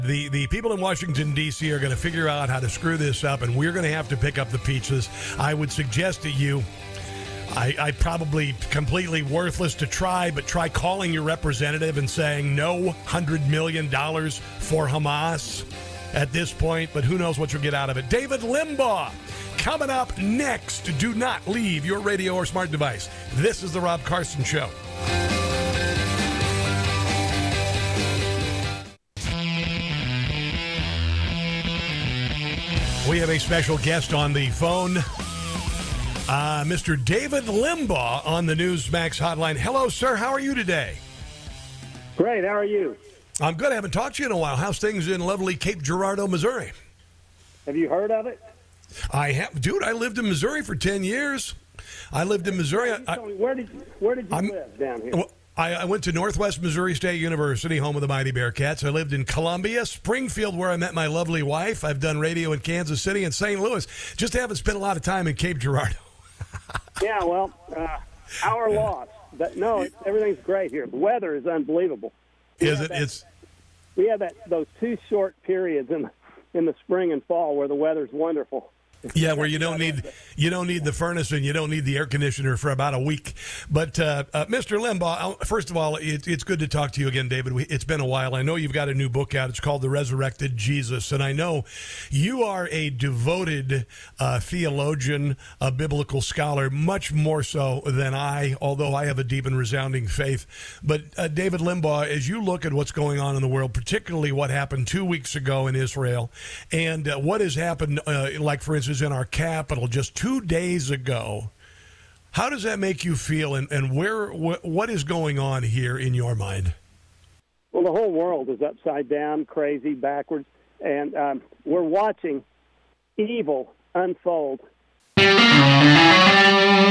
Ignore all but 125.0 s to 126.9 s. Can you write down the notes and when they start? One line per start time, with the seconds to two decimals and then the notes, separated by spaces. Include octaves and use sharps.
125.18 G3
125.38 A#3
125.51 D3
125.59 C#3
125.81 D3
125.95 E3
126.11 F#3
126.26 G3